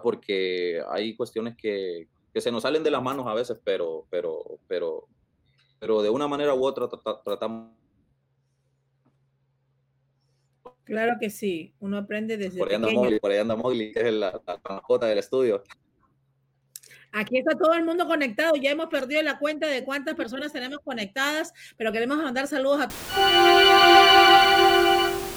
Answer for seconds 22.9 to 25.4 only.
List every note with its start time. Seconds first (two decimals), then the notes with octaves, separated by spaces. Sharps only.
23.14 F4 G4 F#6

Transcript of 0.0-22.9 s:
Porque hay cuestiones que, que se nos salen de las manos a veces, pero, pero, pero, pero de una manera u otra tratamos. Claro que sí, uno aprende desde por ahí anda Mowgli, por ahí anda Mowgli, que es la, la mascota del estudio. Aquí está todo el mundo conectado. Ya hemos perdido la cuenta de cuántas personas tenemos conectadas, pero queremos mandar saludos a